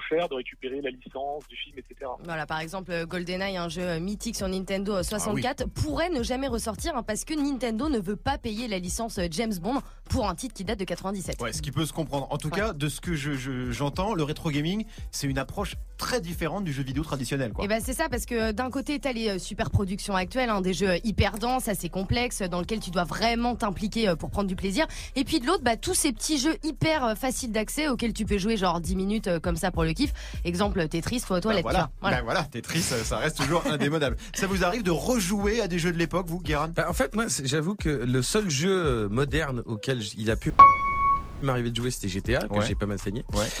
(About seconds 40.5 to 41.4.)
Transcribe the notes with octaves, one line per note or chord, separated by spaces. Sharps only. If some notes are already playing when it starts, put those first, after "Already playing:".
C#6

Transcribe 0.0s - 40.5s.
cher de récupérer la licence du film, etc. Voilà, par exemple, euh, GoldenEye, un jeu euh, mythique sur Nintendo 64, ah pourrait ne jamais ressortir hein, parce que Nintendo ne veut pas payer la licence James Bond pour un titre qui date de 97. Ouais, ce qui peut se comprendre. En tout cas, de ce que j'entends, je, le rétro gaming, c'est une approche très différente du jeu vidéo traditionnel. Quoi. Et eh ben c'est ça parce que d'un côté, t'as les super productions actuelles, hein, des jeux hyper denses, assez complexes, dans lesquels tu dois vraiment t'impliquer pour prendre du plaisir. Et puis de l'autre, bah, tous ces petits jeux hyper euh, faciles d'accès auxquels tu peux jouer genre 10 minutes euh, comme ça pour le kiff. Exemple Tetris, faut toi bah voilà. Voilà. Bah voilà, Tetris, ça reste toujours indémodable. Ça vous arrive de rejouer à des jeux de l'époque, vous, Guérin? Bah, En fait, moi, j'avoue que le seul jeu euh, moderne auquel il a pu